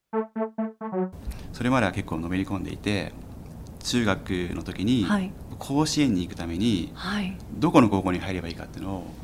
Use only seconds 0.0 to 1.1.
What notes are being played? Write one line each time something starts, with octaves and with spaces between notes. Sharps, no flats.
A3
A3
A3
A3
F#3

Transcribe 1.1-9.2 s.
それまでは結構のめり込んでいて中学の時に甲子園に行くためにどこの高校に入ればいいかっていうのを